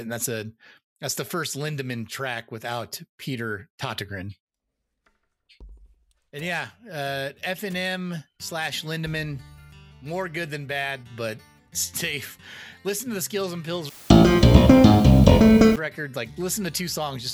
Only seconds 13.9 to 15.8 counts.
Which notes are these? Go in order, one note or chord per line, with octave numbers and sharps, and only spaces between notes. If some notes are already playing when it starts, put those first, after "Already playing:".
A1
F3
A#1
A#1
C4
G#2
C2
E1
A3
A3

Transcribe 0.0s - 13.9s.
And that's a that's the first Lindemann track without Peter Tägtgren. And yeah, uh F and M slash Lindemann, more good than bad, but safe. Listen to the Skills and Pills